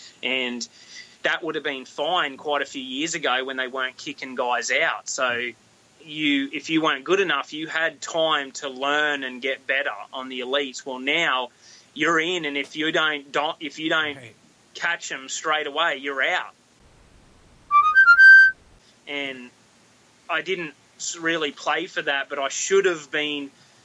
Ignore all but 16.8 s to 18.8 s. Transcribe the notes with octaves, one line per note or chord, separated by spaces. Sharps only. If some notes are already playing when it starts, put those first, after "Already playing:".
D6
D#6
G6
F6
G6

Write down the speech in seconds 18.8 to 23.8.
And I didn't really play for that, but I should have been